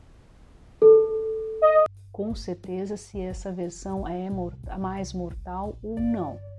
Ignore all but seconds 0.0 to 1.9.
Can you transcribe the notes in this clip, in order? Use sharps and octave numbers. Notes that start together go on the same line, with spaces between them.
A4
D#5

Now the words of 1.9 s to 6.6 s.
com certeza se essa versão é a mais mortal ou não.